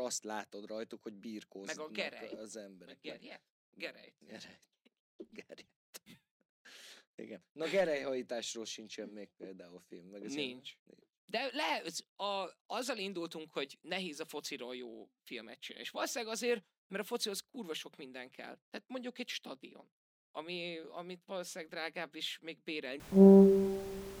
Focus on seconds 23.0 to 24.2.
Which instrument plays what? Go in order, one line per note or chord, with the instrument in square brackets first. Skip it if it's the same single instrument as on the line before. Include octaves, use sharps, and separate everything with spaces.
[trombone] G3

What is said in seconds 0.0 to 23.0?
azt látod rajtuk, hogy birkóznak Meg a gerej. az emberek. Meg gerje? Gerejt. Gerej. Gerej. Igen. Na gerejhajításról sincsen még például film. Meg Nincs. Nincs. De le, a, azzal indultunk, hogy nehéz a fociról jó filmet csinálni. És valószínűleg azért, mert a focihoz kurva sok minden kell. Tehát mondjuk egy stadion, ami, amit valószínűleg drágább is még bérelni.